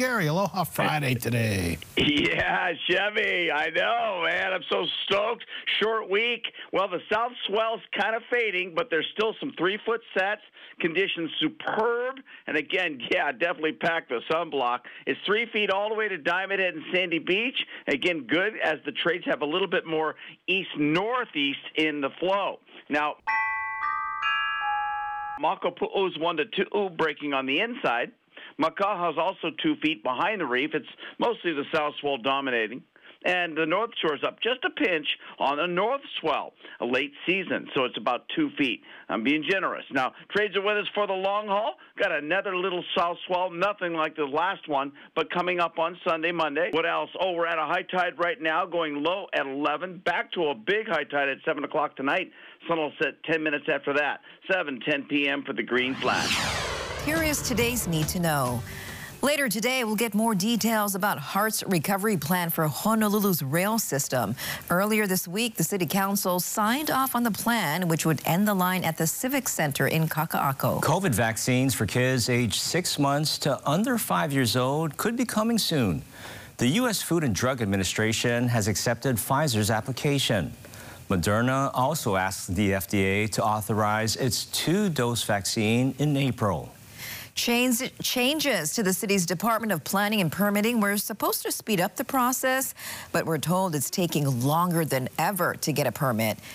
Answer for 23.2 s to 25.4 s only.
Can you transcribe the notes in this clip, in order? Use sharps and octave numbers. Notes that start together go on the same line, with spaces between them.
A5 C#6 G6 A#6 B6 D7
D6 D#6 G6 A#6
E6 G6 G#6 D7 D#7 F7
G#5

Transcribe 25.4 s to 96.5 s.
Makapu'u's one to two breaking on the inside. Makaha is also two feet behind the reef. It's mostly the south swell dominating and the North Shore is up just a pinch on a North Swell, a late season, so it's about two feet. I'm being generous. Now, trades are with us for the long haul. Got another little south swell, nothing like the last one, but coming up on Sunday, Monday. What else? Oh, we're at a high tide right now, going low at 11, back to a big high tide at 7 o'clock tonight. Sun will set 10 minutes after that, 7, 10 p.m. for the green flash. Here is today's Need to Know. Later today, we'll get more details about HART's recovery plan for Honolulu's rail system. Earlier this week, the City Council signed off on the plan, which would end the line at the Civic Center in Kaka'ako. COVID vaccines for kids aged six months to under five years old could be coming soon. The U.S. Food and Drug Administration has accepted Pfizer's application. Moderna also asked the FDA to authorize its two-dose vaccine in April. Change, changes to the city's Department of Planning and Permitting were supposed to speed up the process, but we're told it's taking longer than ever to get a permit.